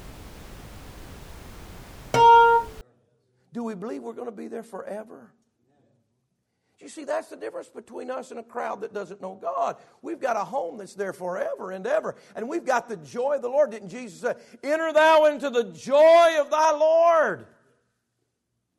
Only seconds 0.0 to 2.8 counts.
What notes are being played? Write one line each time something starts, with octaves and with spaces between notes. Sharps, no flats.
A#4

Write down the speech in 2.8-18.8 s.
Do we believe we're going to be there forever? You see, that's the difference between us and a crowd that doesn't know God. We've got a home that's there forever and ever. And we've got the joy of the Lord. Didn't Jesus say, Enter thou into the joy of thy Lord?